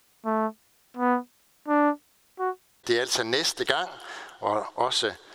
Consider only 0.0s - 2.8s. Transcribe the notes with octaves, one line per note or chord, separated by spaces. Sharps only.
A3
B3
D4
F#4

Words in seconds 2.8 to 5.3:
Det er altså næste gang, og også,